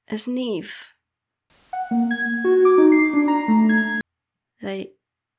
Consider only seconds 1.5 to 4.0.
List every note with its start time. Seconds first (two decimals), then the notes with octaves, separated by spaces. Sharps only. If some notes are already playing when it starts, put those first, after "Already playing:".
1.73 F#5
1.91 A#3
2.11 G#6
2.44 F#4
2.65 D6
2.78 D#4
2.92 C7
3.13 D4
3.28 A#5
3.48 A3
3.69 G#6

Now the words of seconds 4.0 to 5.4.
They